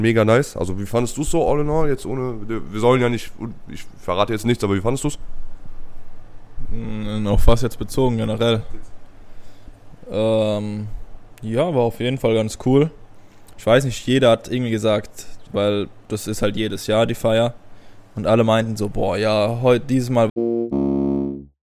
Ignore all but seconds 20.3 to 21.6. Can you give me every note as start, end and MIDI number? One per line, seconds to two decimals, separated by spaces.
20.37 20.64 46
20.71 21.43 37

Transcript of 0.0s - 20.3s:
mega nice. Also wie fandest du es so all in all? Jetzt ohne, wir sollen ja nicht, ich verrate jetzt nichts, aber wie fandest du es? Hm, auf was jetzt bezogen generell? Ähm, ja, war auf jeden Fall ganz cool. Ich weiß nicht, jeder hat irgendwie gesagt, weil das ist halt jedes Jahr die Feier. Und alle meinten so, boah, ja, heute, dieses Mal